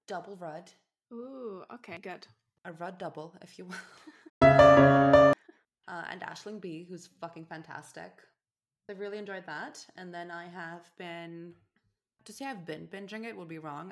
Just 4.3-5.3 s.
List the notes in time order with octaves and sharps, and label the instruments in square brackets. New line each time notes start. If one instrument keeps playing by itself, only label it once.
[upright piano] C#3 E5
D5
C#3 C#5
D5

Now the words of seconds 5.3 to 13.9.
uh, and Aisling Bea, who's fucking fantastic. I really enjoyed that. And then I have been To say I've been binging it would be wrong.